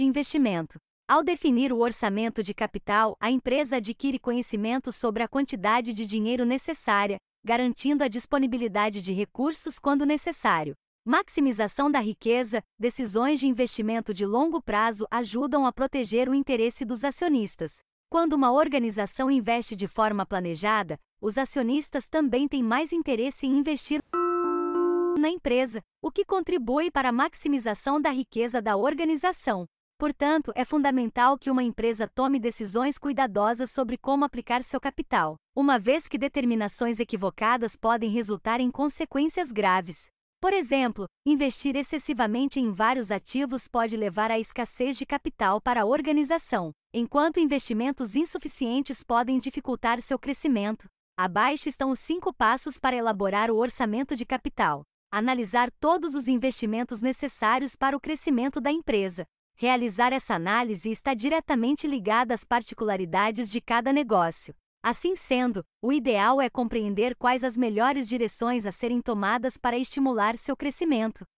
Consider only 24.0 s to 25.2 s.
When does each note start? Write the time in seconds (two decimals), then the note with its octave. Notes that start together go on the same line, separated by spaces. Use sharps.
24.14 F4 E6
24.44 D4
24.75 F4